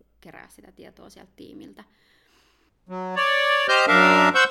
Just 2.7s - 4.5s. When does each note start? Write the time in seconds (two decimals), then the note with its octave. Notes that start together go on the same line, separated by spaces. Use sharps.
2.89 F#3
3.16 C#5 D5
3.68 G4 C5 D#5 F6 G6
3.88 F#2 D4 A#4 E5 F5
4.35 C5 F#5 C#6 E6 G6